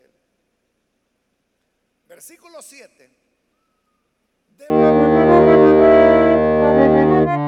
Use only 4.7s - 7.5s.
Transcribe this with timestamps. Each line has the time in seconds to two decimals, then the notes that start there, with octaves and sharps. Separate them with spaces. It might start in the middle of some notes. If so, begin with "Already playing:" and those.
Already playing: D#2 D#3
4.78 D#4
4.95 D4
5.11 E4
5.27 F4
5.39 D#4
5.43 E4
5.60 D#4
5.77 E4
6.59 D4
6.74 C#4
6.91 C#4
7.07 F#4
7.23 D3 F4